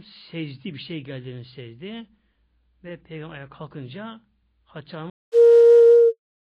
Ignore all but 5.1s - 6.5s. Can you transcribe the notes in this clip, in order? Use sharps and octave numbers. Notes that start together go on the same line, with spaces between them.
A#4